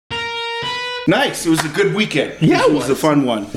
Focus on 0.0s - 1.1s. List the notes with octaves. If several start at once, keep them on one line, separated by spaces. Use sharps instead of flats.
A#4
B4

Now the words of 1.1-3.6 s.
Nice. It was a good weekend. Yeah, it it was a fun one.